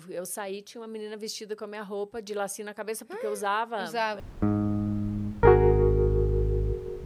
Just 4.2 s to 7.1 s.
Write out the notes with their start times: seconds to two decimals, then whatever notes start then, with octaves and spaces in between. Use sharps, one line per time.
4.42 G#2
5.43 G#1 F#4 G#4 A#4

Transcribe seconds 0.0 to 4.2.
Eu saí, tinha uma menina vestida com a minha roupa de lacinho na cabeça, porque eu usava, usava.